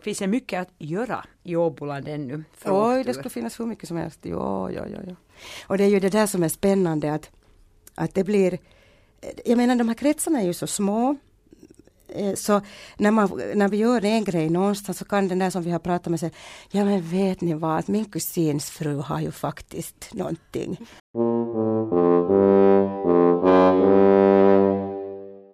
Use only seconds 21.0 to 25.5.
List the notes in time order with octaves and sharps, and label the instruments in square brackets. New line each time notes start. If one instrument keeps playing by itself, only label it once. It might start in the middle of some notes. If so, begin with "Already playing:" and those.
[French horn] A#2
A2
F2
G2
F2
F#2
G2